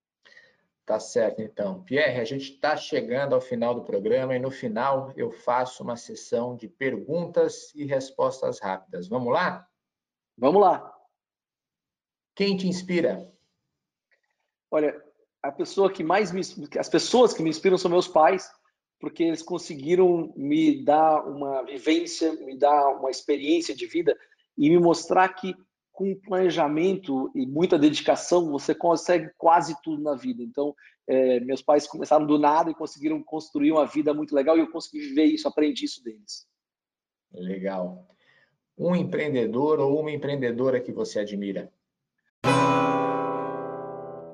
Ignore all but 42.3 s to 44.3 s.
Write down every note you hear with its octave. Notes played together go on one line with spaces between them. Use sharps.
E2 C3 C4 C#4 B4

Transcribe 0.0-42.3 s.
Tá certo, então. Pierre, a gente está chegando ao final do programa e no final eu faço uma sessão de perguntas e respostas rápidas. Vamos lá? Vamos lá. Quem te inspira? Olha, a pessoa que mais me, as pessoas que me inspiram são meus pais, porque eles conseguiram me dar uma vivência, me dar uma experiência de vida e me mostrar que com planejamento e muita dedicação, você consegue quase tudo na vida. Então, é, meus pais começaram do nada e conseguiram construir uma vida muito legal e eu consegui viver isso, aprendi isso deles. Legal. Um empreendedor ou uma empreendedora que você admira?